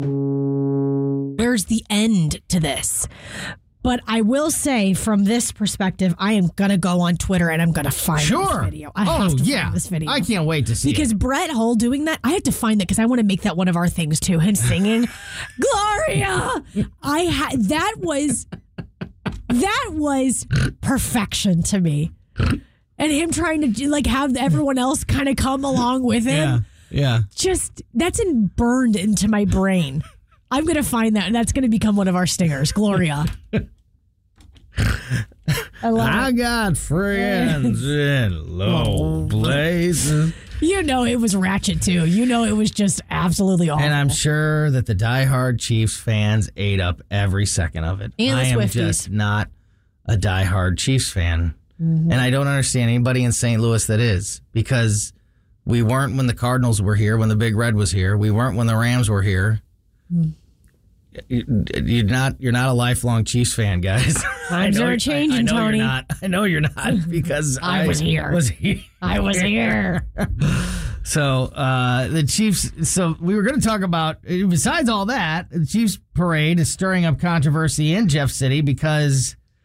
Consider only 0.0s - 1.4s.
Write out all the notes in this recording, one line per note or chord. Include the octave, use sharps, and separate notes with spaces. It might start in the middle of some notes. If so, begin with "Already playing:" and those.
Already playing: C#3